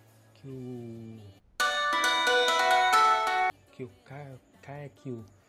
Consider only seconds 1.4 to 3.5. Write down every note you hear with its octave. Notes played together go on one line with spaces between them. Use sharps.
D5 F#5
E4
F#5
B4 F#5
E5
F#4
F#5
A4 E5
F#4